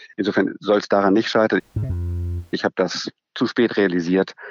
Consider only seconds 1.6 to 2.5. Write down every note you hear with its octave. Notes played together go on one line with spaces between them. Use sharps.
G#2
C3
F2